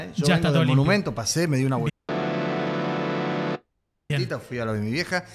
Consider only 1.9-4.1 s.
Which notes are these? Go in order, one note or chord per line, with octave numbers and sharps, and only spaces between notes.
D3 F3 F#3 A3 B3 E4